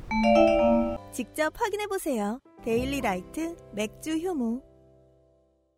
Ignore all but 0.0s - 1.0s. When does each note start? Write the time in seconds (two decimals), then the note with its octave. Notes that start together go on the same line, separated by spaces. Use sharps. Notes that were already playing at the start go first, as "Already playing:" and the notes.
0.11 A3
0.23 D5 F5
0.35 E4 E5 G5
0.47 D5 F5
0.59 A#3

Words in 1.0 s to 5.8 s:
직접 확인해보세요. 데일리 라이트 맥주 효모.